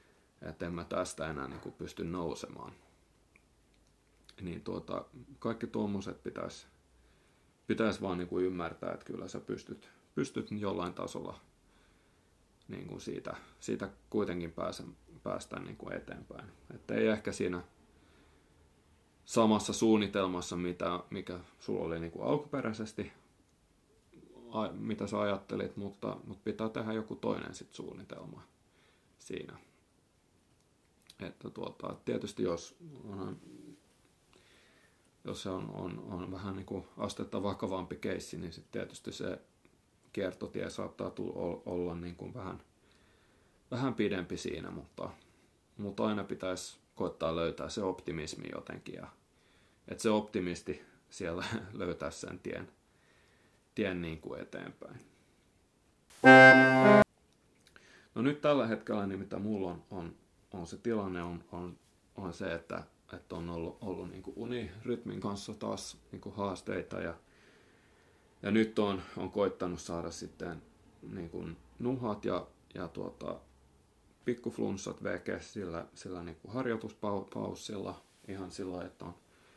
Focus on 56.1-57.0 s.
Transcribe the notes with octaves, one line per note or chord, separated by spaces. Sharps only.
C3 C4 C5
C3
G#3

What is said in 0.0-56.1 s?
että en mä tästä enää niin kuin pysty nousemaan niin tuota, kaikki tuommoiset pitäisi pitäis vaan niin kuin ymmärtää, että kyllä sä pystyt, pystyt jollain tasolla niin kuin siitä, siitä kuitenkin pääsen, päästä niin kuin eteenpäin. Että ei ehkä siinä samassa suunnitelmassa, mitä, mikä sulla oli niin kuin alkuperäisesti mitä sä ajattelit, mutta, mutta pitää tehdä joku toinen sit suunnitelma siinä. Että tuota, tietysti jos, on, jos se on, on, on vähän niin kuin astetta vakavampi keissi, niin sitten tietysti se kiertotie saattaa tulla, olla niin kuin vähän, vähän pidempi siinä, mutta, mutta aina pitäisi koittaa löytää se optimismi jotenkin ja että se optimisti siellä löytää sen tien, tien niin kuin eteenpäin.